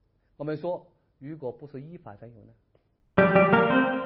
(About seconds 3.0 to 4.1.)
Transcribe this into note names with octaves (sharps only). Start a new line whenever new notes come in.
G3 G4
G3 G4
A#3 A#4
C4 C5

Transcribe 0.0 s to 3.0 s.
我们说，如果不是依法占有呢？